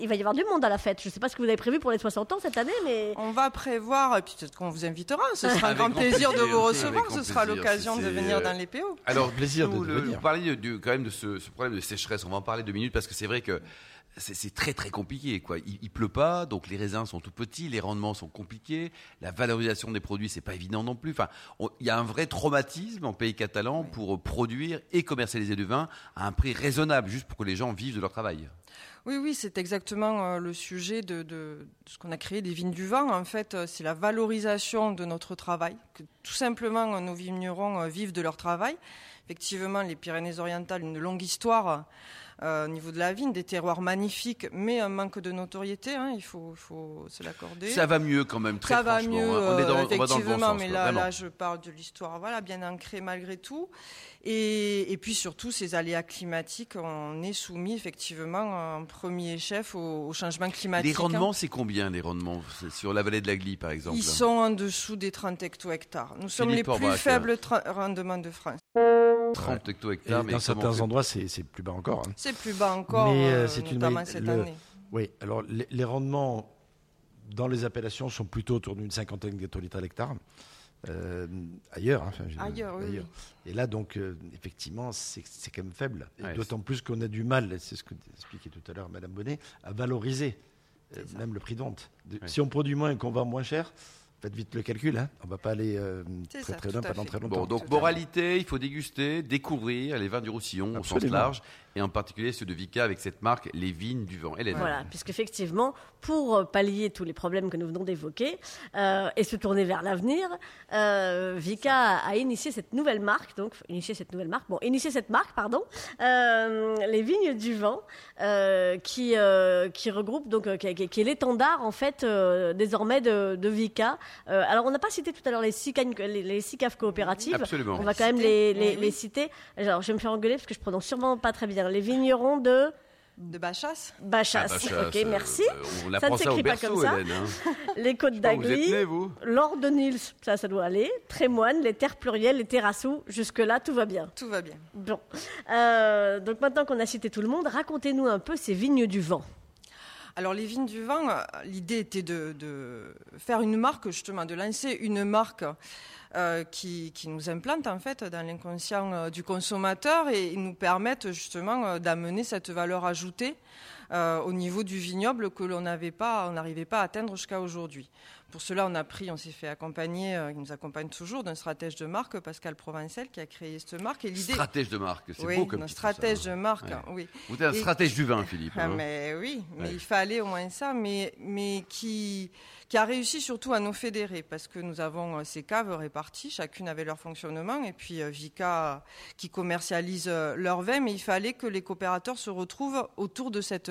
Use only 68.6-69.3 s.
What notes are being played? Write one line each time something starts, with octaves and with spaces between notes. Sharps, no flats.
A#3